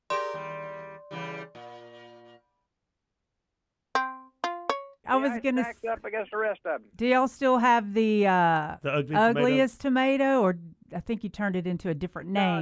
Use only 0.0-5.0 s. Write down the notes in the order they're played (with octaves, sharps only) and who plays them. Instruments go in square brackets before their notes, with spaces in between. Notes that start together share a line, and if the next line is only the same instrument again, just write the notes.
[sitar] G4 G#4 A#4 [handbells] D5 C6
[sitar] D#2 G3
C#3 E3 G3
A#2
[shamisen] C4
F4
C#5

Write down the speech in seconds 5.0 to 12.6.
I was See how it gonna stacks s- up against the rest of them. Do y'all still have the, uh, The ugly ugliest tomato? or I think you turned it into a different name?